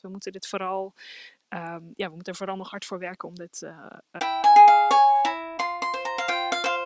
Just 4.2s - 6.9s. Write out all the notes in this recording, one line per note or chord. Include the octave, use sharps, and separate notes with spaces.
E4 G5
G#5
G#4
F5
C#5 G#5
E4 A#5
F4 C6
C6
C5
A#5
F5
F4 G5
F5
C5 F5